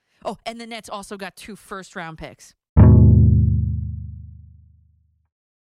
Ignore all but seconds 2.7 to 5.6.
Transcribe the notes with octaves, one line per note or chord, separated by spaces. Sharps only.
D#2 G#2 B2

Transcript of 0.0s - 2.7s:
Oh, and the Nets also got two first round picks,